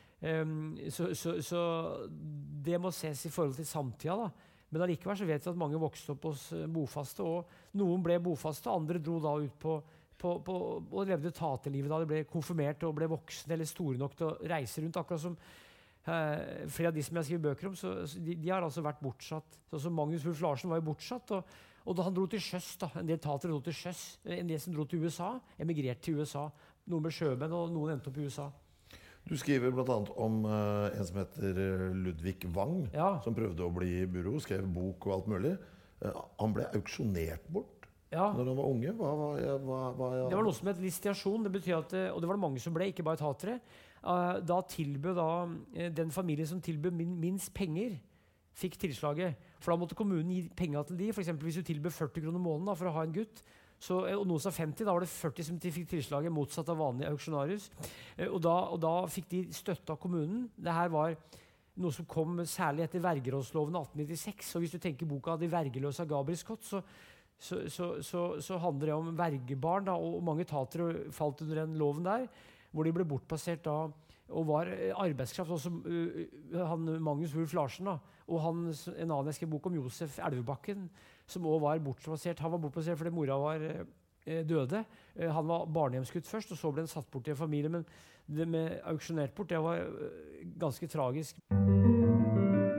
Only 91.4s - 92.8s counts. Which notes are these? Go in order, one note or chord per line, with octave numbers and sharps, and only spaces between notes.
G2
G3
A#3
A2
A2
G3
D4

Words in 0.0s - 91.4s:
Eh, så, så, så, det må ses i forhold til samtida. Da. Men allikevel så vet vi at mange vokste opp hos uh, bofaste. og Noen ble bofaste, andre dro da ut på, på, på og levde taterlivet da de ble konfirmert og ble voksne eller store nok til å reise rundt. akkurat som uh, Flere av de som jeg har skrevet bøker om, så, de, de, har altså vært bortsatt. Sånn som Magnus Wulf Larsen var jo bortsatt. og og da han dro til sjøs, da, En del tatere dro til sjøs. En del som dro til USA, emigrerte til USA. Noen ble sjømenn, og noen endte opp i USA. Du skriver bl.a. om uh, en som heter eh, Ludvig Wang, ja. som prøvde å bli buro, skrev bok og alt mulig. Uh, han ble auksjonert bort ja. når han var unge. Hva, hva, hva, det var noe som het listiasjon. Det at, og det var det mange som ble, ikke bare tatere. Da tilbød da, den familien som tilbød min, minst penger, fikk tilslaget. For da måtte kommunen gi penger til de. For hvis du tilbød 40 kroner måneden for å ha en gutt, så, eh, sa 50. Da var det 40 som de fikk tilslaget, motsatt av vanlig auksjonarius. Eh, og da, og da fikk de støtte av kommunen. Det her var noe som kom særlig etter vergerådsloven 1896. Og hvis du tenker boka 'De vergeløse' av Gabriel Scott, så, så, så, så, handler det om vergebarn. Da, og mange tatere falt under den loven der, hvor de ble bortplassert da og var eh, arbeidskraft. Også uh, han Magnus Wulf Larsen da, og han, en annen jeg skrev bok om, Josef Elvebakken, som òg var bortplassert. Han var bortplassert fordi mora var eh, døde. Eh, han var barnehjemsgutt først, og så ble han satt bort i en familie. Men det med auksjonert bort det var eh, ganske tragisk.